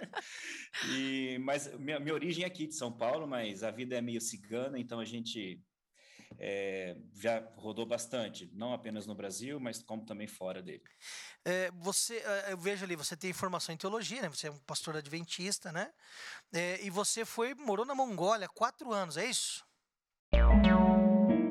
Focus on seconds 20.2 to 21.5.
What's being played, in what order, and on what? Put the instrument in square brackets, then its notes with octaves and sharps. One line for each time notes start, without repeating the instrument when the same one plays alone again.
[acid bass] A#1 [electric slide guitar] D5
[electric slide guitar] G#3 A3 E5
[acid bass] F#3
[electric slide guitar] A#3 D#4 E4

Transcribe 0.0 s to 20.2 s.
e... Mas minha, minha origem é aqui de São Paulo, mas a vida é meio cigana, então a gente é, já rodou bastante, não apenas no Brasil, mas como também fora dele. É, você, é, eu vejo ali, você tem formação em teologia, né? Você é um pastor adventista, né? É, e você foi, morou na Mongólia há quatro anos, é isso?